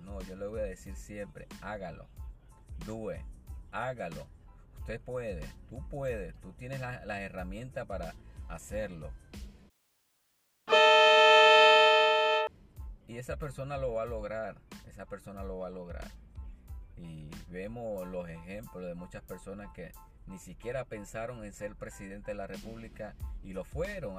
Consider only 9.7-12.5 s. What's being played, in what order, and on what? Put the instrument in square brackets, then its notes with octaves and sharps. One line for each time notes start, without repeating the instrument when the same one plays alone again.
[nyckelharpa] A4 D#5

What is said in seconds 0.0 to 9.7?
No, yo le voy a decir siempre, hágalo. Do Hágalo. Usted puede, tú puedes, tú tienes las la herramientas para hacerlo.